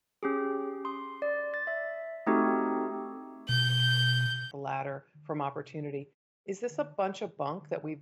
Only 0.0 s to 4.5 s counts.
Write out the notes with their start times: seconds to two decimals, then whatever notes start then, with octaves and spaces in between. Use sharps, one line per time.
0.23 C#4 G4 G#4
0.85 C6 D#6
1.22 D5
1.54 A6
1.67 E5
2.27 A3 C4 D#4 F#4 G4 A4
3.49 B2 G6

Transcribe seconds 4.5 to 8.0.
the ladder from opportunity. Is this a bunch of bunk that we've